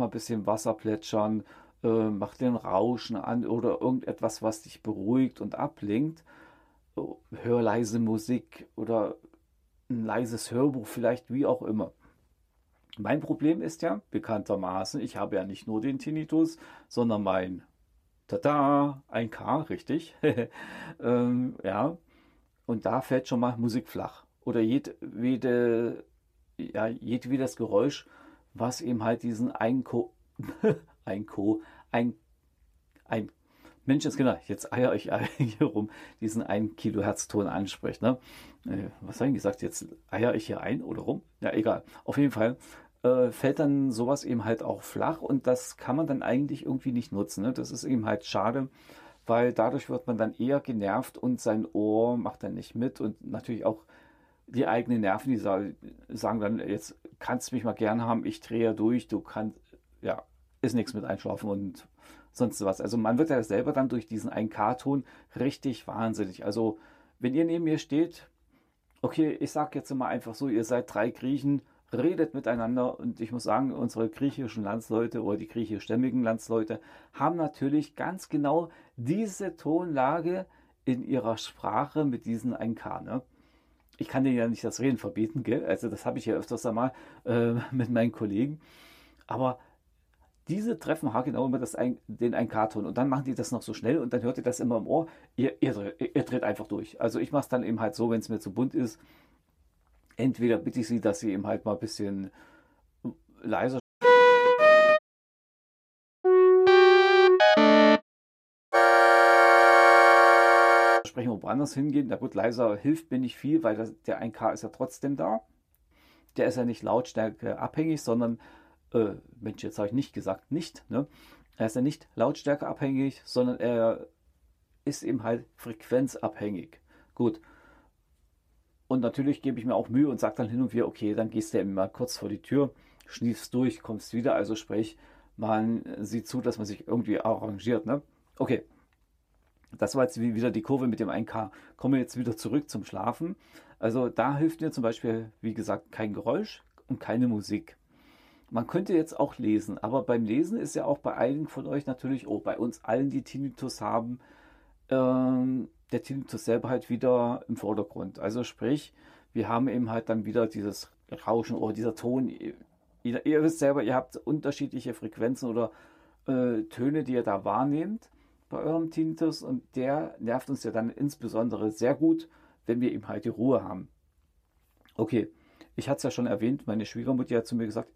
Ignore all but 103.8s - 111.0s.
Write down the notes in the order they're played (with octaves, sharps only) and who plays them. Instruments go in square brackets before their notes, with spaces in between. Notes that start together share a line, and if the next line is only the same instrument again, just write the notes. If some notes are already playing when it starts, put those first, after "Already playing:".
[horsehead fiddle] B4
D#5
[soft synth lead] F#4
[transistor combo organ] G4
[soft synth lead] D#5 [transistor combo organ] F#5 G#5
[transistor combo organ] A3 D4
[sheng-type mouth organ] F4 A#4 C#5 D5 G5 C#6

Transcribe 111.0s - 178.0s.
sprechen und woanders hingehen. Na gut, leiser hilft mir nicht viel, weil das, der 1K ist ja trotzdem da. Der ist ja nicht Lautstärke abhängig, sondern, äh, Mensch, jetzt habe ich nicht gesagt, nicht, ne? Er ist ja nicht Lautstärke abhängig, sondern er ist eben halt frequenzabhängig. Gut. Und natürlich gebe ich mir auch Mühe und sage dann hin und wieder, okay, dann gehst du ja mal kurz vor die Tür, schniefst durch, kommst wieder, also sprich, man sieht zu, dass man sich irgendwie arrangiert. Ne? Okay, das war jetzt wieder die Kurve mit dem 1K. Kommen wir jetzt wieder zurück zum Schlafen. Also da hilft mir zum Beispiel, wie gesagt, kein Geräusch und keine Musik. Man könnte jetzt auch lesen, aber beim Lesen ist ja auch bei einigen von euch natürlich, oh, bei uns allen, die Tinnitus haben, ähm, der Tinnitus selber halt wieder im Vordergrund. Also sprich, wir haben eben halt dann wieder dieses Rauschen oder dieser Ton, ihr, ihr wisst selber, ihr habt unterschiedliche Frequenzen oder äh, Töne, die ihr da wahrnehmt bei eurem Tinnitus und der nervt uns ja dann insbesondere sehr gut, wenn wir eben halt die Ruhe haben. Okay, ich hatte es ja schon erwähnt, meine Schwiegermutter hat zu mir gesagt,